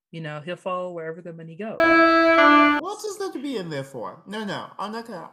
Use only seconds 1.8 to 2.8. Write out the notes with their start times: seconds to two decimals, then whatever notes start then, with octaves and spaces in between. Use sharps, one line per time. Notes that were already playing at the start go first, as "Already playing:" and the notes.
Already playing: E4
2.38 D4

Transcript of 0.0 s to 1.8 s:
You know, he'll follow wherever the money goes.